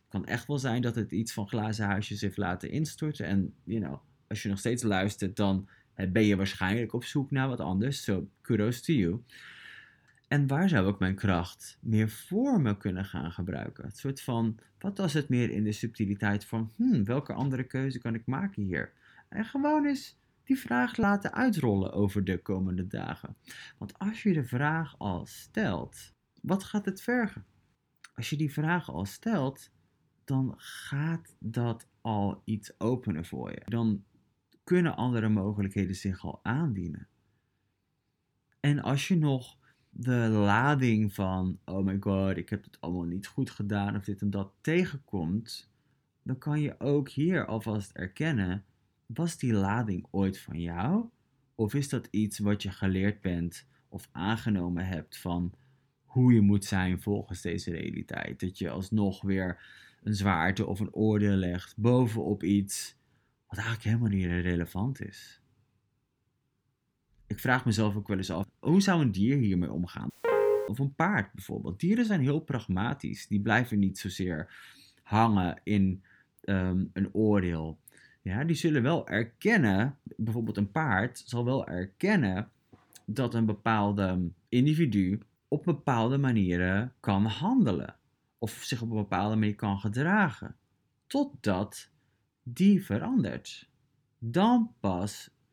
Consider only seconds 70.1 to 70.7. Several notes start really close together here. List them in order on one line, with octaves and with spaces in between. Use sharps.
A#4 C5 G#4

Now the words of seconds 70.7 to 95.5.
Of een paard bijvoorbeeld. Dieren zijn heel pragmatisch. Die blijven niet zozeer hangen in ehm, een oordeel. Ja, die zullen wel erkennen, bijvoorbeeld een paard zal wel erkennen dat een bepaalde individu op bepaalde manieren kan handelen. Of zich op een bepaalde manier kan gedragen. Totdat die verandert dan pas